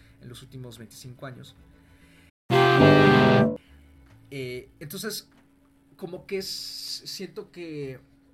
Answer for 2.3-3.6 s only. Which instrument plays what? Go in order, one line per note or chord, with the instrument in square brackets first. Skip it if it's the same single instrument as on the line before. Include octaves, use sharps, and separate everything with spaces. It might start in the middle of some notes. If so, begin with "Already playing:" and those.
[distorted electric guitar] C3 F4 [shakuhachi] G4
[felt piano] G1 [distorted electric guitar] D#4 G#4
[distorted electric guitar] B2 G#3